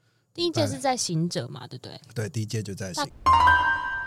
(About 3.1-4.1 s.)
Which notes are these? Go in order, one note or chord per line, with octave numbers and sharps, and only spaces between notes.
C6
A#5
B5
G6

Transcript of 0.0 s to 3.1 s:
第一届是在行者嘛，对不对？对，第一届就在行者。